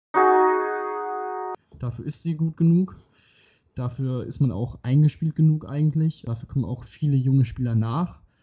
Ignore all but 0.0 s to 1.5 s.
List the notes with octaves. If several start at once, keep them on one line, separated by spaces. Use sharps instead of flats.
D#4 F#4 G#4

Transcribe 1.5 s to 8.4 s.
Dafür ist sie gut genug. Dafür ist man auch eingespielt genug eigentlich. Dafür kommen auch viele junge Spieler nach.